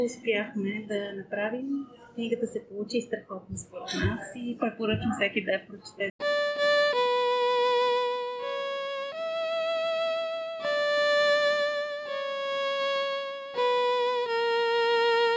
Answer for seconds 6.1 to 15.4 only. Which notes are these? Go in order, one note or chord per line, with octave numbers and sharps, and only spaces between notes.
D5
D5
B4
C#5
E5
D5
C#5
B4
A#4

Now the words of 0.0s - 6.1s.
успяхме да направим. Книгата се получи страхотно според нас и препоръчвам всеки да я прочете